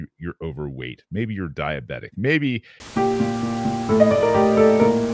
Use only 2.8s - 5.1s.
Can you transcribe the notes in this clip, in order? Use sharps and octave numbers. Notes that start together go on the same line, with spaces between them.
A#2 G4
A#2
A#2
A#2
A2 A4
D#5
A2 D5
A#4
A2 G4
A2 A4
A#2 A#4